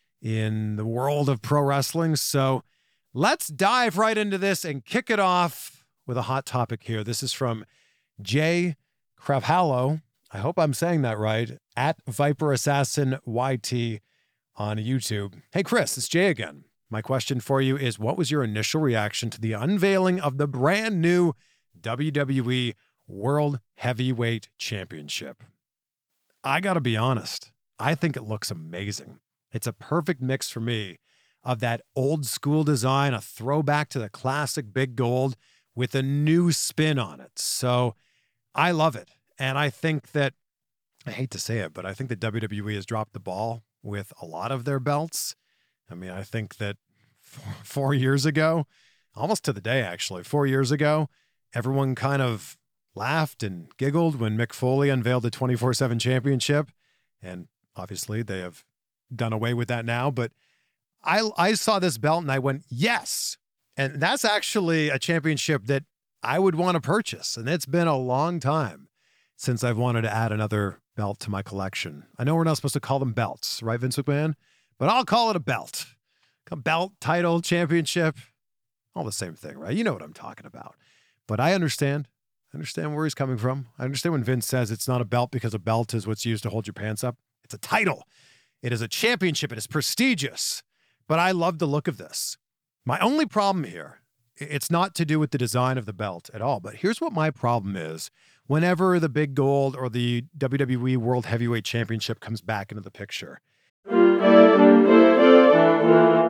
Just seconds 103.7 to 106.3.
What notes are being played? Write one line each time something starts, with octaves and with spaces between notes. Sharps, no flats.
G3 A#3 F4
G3 A#3 E4 A4 D5
G3 A#3 D4
A#3 E4 A4 C5
C4 F4 A4 D5
E3 A3 D4 A4
E3 A#3 F4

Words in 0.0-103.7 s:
in the world of pro wrestling. So let's dive right into this and kick it off with a hot topic here. This is from Jay Kravhallo. I hope I'm saying that right. At Viper Assassin YT on YouTube. Hey, Chris, it's Jay again. My question for you is What was your initial reaction to the unveiling of the brand new WWE World Heavyweight Championship? I got to be honest, I think it looks amazing. It's a perfect mix for me of that old school design, a throwback to the classic big gold with a new spin on it. So I love it. And I think that, I hate to say it, but I think that WWE has dropped the ball with a lot of their belts. I mean, I think that four, four years ago, almost to the day actually, four years ago, everyone kind of laughed and giggled when Mick Foley unveiled the 24 7 championship. And obviously, they have done away with that now. But I, I saw this belt and I went, yes. And that's actually a championship that I would want to purchase. And it's been a long time since I've wanted to add another belt to my collection. I know we're not supposed to call them belts, right, Vince McMahon? But I'll call it a belt. A belt, title, championship, all the same thing, right? You know what I'm talking about. But I understand. I understand where he's coming from. I understand when Vince says it's not a belt because a belt is what's used to hold your pants up. It's a title. It is a championship. It is prestigious. But I love the look of this. My only problem here, it's not to do with the design of the belt at all. But here's what my problem is whenever the big gold or the WWE World Heavyweight Championship comes back into the picture.